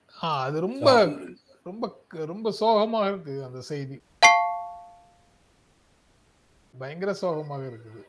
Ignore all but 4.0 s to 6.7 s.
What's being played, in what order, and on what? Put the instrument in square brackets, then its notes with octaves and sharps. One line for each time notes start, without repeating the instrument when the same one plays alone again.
[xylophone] F5 A5 C#6 C7